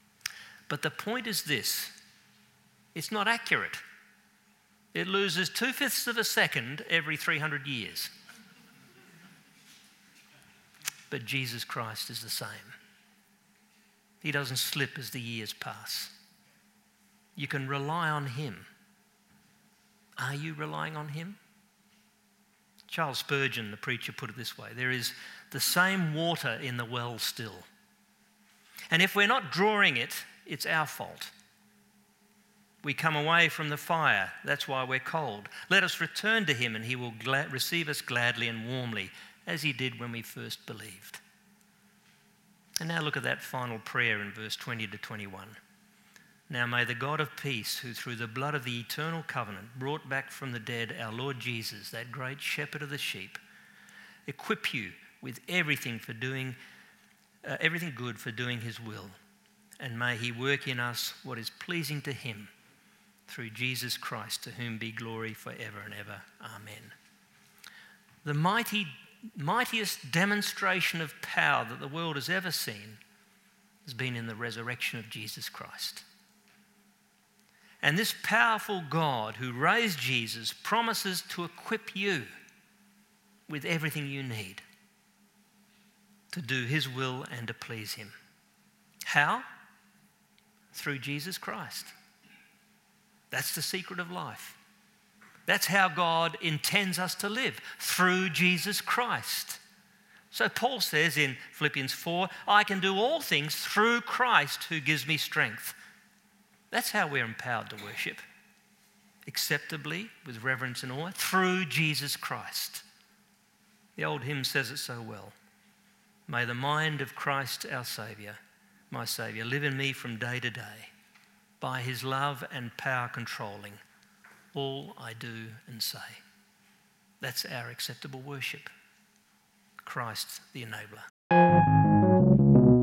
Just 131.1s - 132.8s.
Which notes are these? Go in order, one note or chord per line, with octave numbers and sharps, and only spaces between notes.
F3 G#5
G#1
G#1
G#2
F#3
C#2
C#2
B2